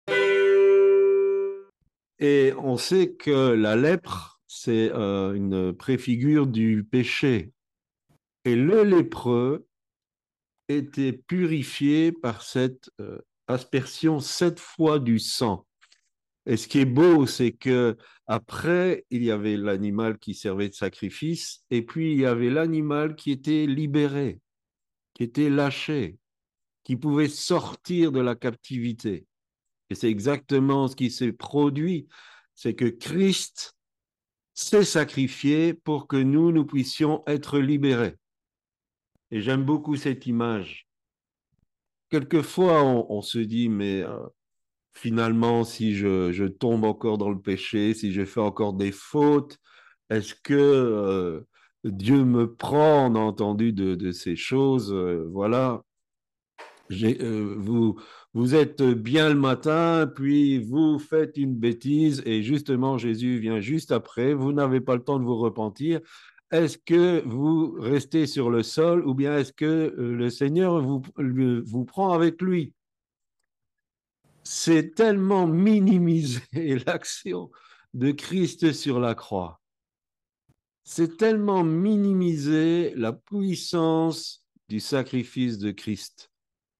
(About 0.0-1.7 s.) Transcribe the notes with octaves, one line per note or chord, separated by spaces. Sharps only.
G3 B4